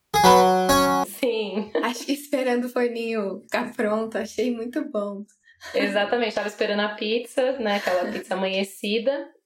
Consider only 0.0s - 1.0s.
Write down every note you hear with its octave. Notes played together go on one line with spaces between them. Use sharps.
G#4
F#3 B4
C#4 C#5